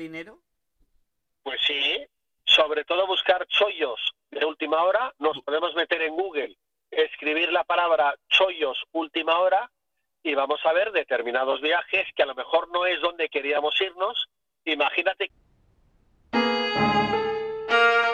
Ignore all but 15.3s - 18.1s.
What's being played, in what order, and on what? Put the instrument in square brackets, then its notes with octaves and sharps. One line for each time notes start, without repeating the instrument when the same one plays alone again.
[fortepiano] A#3 B3 [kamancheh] G#4
[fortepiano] A1 D2 G#3
A4
[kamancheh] A#3 A#4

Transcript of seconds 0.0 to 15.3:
dinero? Pues sí, sobre todo buscar chollos de última hora, nos podemos meter en Google, escribir la palabra chollos última hora y vamos a ver determinados viajes que a lo mejor no es donde queríamos irnos. Imagínate